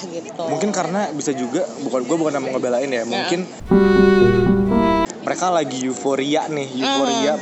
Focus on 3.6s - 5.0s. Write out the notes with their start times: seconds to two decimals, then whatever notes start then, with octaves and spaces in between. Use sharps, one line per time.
3.71 G3 F#4
3.96 G3
4.21 A#2
4.46 G3
4.71 A#3 E4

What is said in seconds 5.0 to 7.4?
mereka lagi euforia nih euforia Hmm.